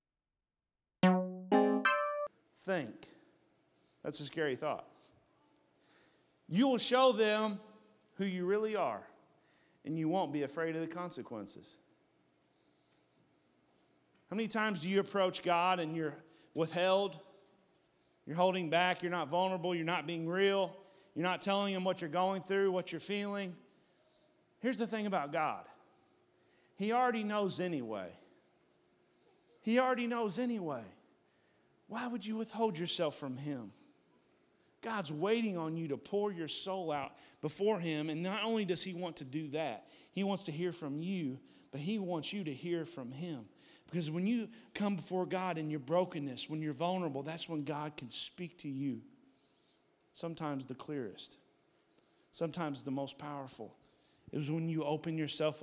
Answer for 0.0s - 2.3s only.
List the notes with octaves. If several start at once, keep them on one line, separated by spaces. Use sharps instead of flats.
F#3
G#3 C4 D5
D5 C6 E6 G6